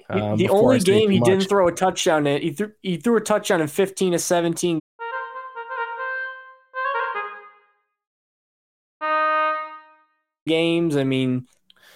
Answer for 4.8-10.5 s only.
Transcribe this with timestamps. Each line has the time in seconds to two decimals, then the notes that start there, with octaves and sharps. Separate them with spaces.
5.00 A#4
5.12 C5
5.34 C5
5.56 A#4
5.70 C5
5.77 A#4
5.99 C5
6.75 C5
6.85 C#5
6.95 A#4
7.00 C5
7.15 G#4
9.02 D#4